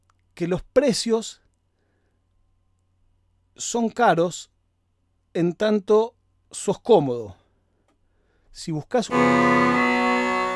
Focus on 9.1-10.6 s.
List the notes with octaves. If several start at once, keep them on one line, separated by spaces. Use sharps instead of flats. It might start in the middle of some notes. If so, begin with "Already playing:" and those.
Already playing: F#2 C#3 F3 B3
B2 F#3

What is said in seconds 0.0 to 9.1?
que los precios son caros en tanto sos cómodo. Si buscas